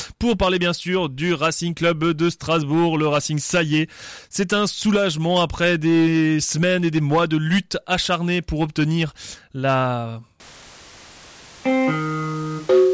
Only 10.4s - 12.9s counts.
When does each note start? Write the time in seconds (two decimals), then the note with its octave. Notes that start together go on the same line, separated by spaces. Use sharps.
11.65 C4
11.88 D#3
12.69 F#4 C5